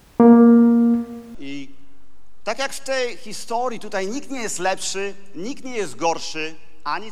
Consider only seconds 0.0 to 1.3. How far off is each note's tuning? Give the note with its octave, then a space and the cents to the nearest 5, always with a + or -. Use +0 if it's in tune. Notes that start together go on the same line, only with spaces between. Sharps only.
A#3 +10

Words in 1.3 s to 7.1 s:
I tak jak w tej historii, tutaj nikt nie jest lepszy, nikt nie jest gorszy, ani